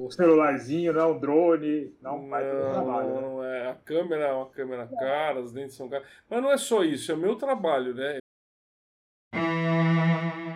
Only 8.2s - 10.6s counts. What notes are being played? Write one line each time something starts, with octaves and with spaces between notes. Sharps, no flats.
E3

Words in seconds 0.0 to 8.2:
o celularzinho, não é um drone, não, vai ter trabalho. Não, né? não é. A câmera é uma câmera cara, os dentes são caros. Mas não é só isso, é meu trabalho, né?